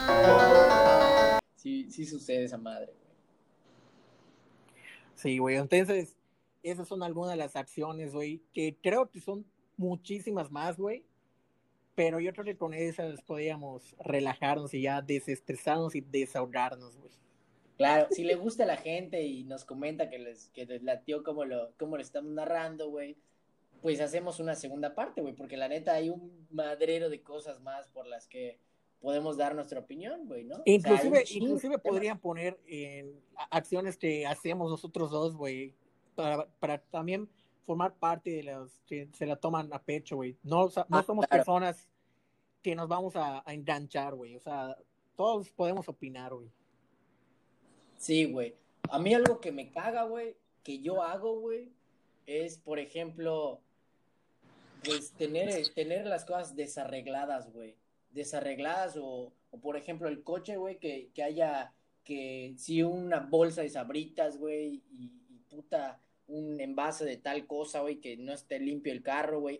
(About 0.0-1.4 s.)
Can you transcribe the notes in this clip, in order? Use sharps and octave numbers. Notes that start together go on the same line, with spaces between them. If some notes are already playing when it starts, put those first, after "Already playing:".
Already playing: C4
A#2 C#5
F#3
B4
B3
C5
D4
A3 C#5
D#3
C#4 C#5
A3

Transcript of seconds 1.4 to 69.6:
sí, sí sucede esa madre, güey. Sí, güey, entonces, esas son algunas de las acciones, güey, que creo que son muchísimas más, güey. Pero yo creo que con esas podríamos relajarnos y ya desestresarnos y desahogarnos, güey. Claro, si le gusta a la gente y nos comenta que les, que les latió como lo, como lo estamos narrando, güey, pues hacemos una segunda parte, güey, porque la neta hay un madrero de cosas más por las que podemos dar nuestra opinión, güey, ¿no? Inclusive, inclusive podrían poner en acciones que hacemos nosotros dos, güey, para, para también formar parte de los que se la toman a pecho, güey. No, no ah, somos personas que nos vamos a, enganchar, güey. O sea, todos podemos opinar, güey. Sí, güey. A mí algo que me caga, güey, que yo hago, güey, es, por ejemplo, pues tener, tener las cosas desarregladas, güey. Desarregladas o, o, por ejemplo, el coche, güey, que, que haya, que si una bolsa de sabritas, güey, y, puta, un envase de tal cosa, güey, que no esté limpio el carro, güey.